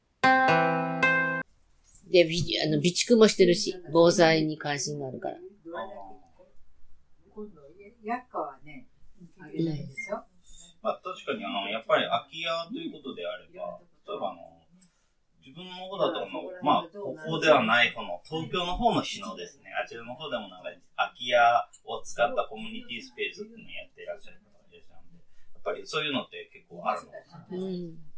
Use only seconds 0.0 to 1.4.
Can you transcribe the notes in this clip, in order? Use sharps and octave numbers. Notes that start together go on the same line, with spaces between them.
C4
E3
C5